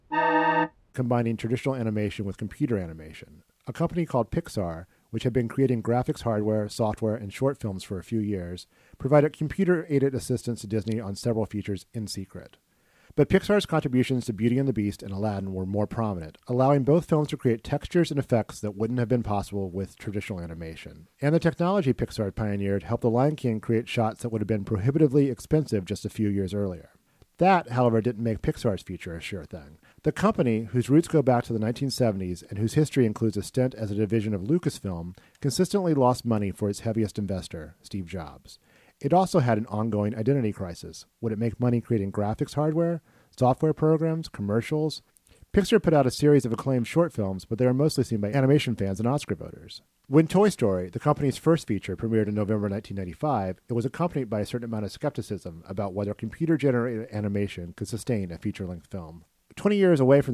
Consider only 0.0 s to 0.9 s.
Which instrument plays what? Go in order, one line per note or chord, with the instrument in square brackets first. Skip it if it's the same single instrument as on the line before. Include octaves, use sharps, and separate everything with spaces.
[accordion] E3 D#4 A5 A#5